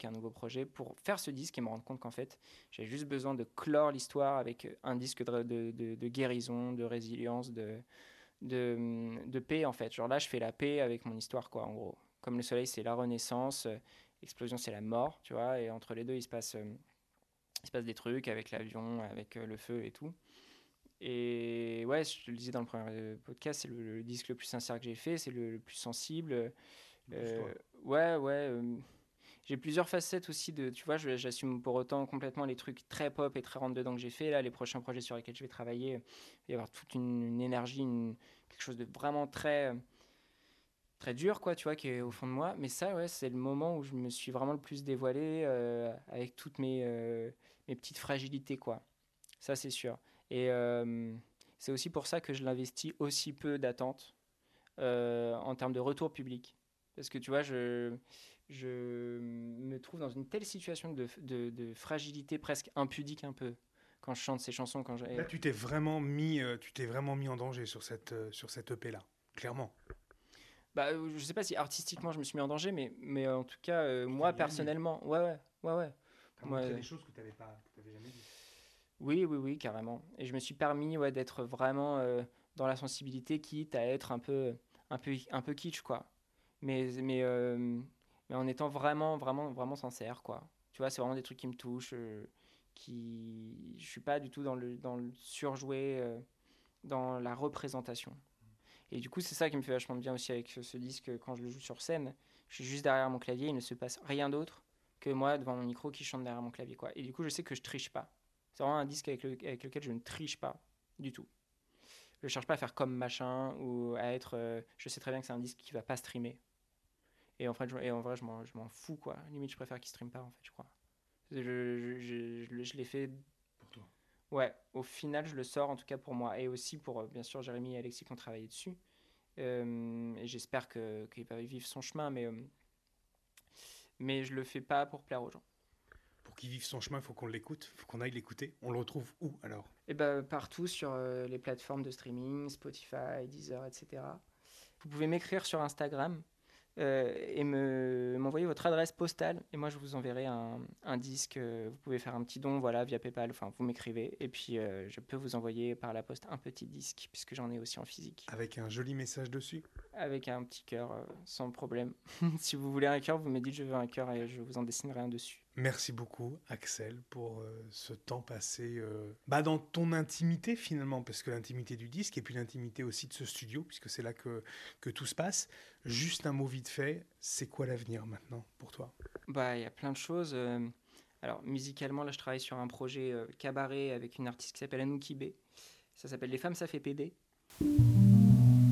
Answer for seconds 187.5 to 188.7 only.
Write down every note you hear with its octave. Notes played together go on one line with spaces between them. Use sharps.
D4
A#2
G3
A#3
B2
B2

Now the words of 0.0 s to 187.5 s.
un nouveau projet pour faire ce disque et me rendre compte qu'en fait, j'avais juste besoin de clore l'histoire avec un disque de, de- guérison, de résilience, de, de, paix en fait. Genre là, je fais la paix avec mon histoire, quoi, en gros. Comme le soleil, c'est la renaissance, euh, explosion, c'est la mort, tu vois, et entre les deux, il se passe, euh, il se passe des trucs avec l'avion, avec le feu et tout. Et ouais, je te le disais dans le premier euh, podcast, c'est le, le disque le plus sincère que j'ai fait, c'est le, le plus sensible. Euh, ouais, ouais. euh, j'ai plusieurs facettes aussi de, tu vois, j'assume pour autant complètement les trucs très pop et très rentre dedans que j'ai fait. Là, les prochains projets sur lesquels je vais travailler, il va y avoir toute une, une énergie, une- quelque chose de vraiment très, très dur, quoi, tu vois, qui est au fond de moi. Mais ça, ouais, c'est le moment où je me suis vraiment le plus dévoilé euh, avec toutes mes, mes petites fragilités, quoi. Ça, c'est sûr. Et euh, c'est aussi pour ça que je l'investis aussi peu d'attentes euh, en termes de retour public. Parce que tu vois, je, je me trouve dans une telle situation de, de, de fragilité presque impudique un peu quand je chante ces chansons. Quand je... Là, tu t'es vraiment mis, euh, tu t'es vraiment mis en danger sur cette, sur cette EP là, clairement. Bah, je sais pas si artistiquement je me suis mis en danger, mais, mais en tout cas, euh, moi personnellement, ouais, ouais, ouais, ouais. T'as Ouais. montré des choses que tu n'avais pas, que t'avais jamais dit. Oui, oui, oui, carrément. Et je me suis permis ouais, d'être vraiment euh, dans la sensibilité, quitte à être un peu, un peu, un peu kitsch, quoi. Mais, mais, euh, mais en étant vraiment, vraiment, vraiment sincère, quoi. Tu vois, c'est vraiment des trucs qui me touchent, euh, qui... Je suis pas du tout dans le, dans le surjoué, dans la représentation. Et du coup, c'est ça qui me fait vachement bien aussi avec ce, ce disque quand je le joue sur scène. Je suis juste derrière mon clavier, il ne se passe rien d'autre que moi devant mon micro qui chante derrière mon clavier, quoi. Et du coup, je sais que je triche pas. C'est vraiment un disque avec, le- avec lequel je ne triche pas du tout. Je cherche pas à faire comme machin ou à être. euh, je sais très bien que c'est un disque qui va pas streamer. Et en fait, je, et en vrai, je m'en, fous quoi. Limite, je préfère qu'il streame pas en fait, je crois. Je, l'ai fait. Pour toi. Ouais, au final, je le sors en tout cas pour moi et aussi pour euh, bien sûr Jérémy et Alexis qui ont travaillé dessus. Euh, et j'espère qu'il va vivre son chemin, mais, euh, mais je le fais pas pour plaire aux gens. Pour qu'il vive son chemin, il faut qu'on l'écoute, il faut qu'on aille l'écouter. On le retrouve où alors? Et ben partout sur euh, les plateformes de streaming, Spotify, Deezer, etc. Vous pouvez m'écrire sur Instagram euh, et me m'envoyer votre adresse postale et moi je vous enverrai un, un disque. euh, Vous pouvez faire un petit don, voilà, via PayPal. Enfin, vous m'écrivez et puis je peux vous envoyer par la poste un petit disque puisque j'en ai aussi en physique Avec un joli message dessus? avec un petit cœur sans problème. si vous voulez un cœur, vous me dites je veux un cœur et je vous en dessinerai un dessus. Merci beaucoup, Axel, pour euh, ce temps passé euh, bah, dans ton intimité finalement, parce que l'intimité du disque et puis l'intimité aussi de ce studio, puisque c'est là que, que tout se passe. Juste un mot vite fait, c'est quoi l'avenir maintenant pour toi? Bah, il y a plein de choses. euh, Alors, musicalement, là, je travaille sur un projet cabaret avec une artiste qui s'appelle Anouki B. Ça s'appelle Les femmes, ça fait PD.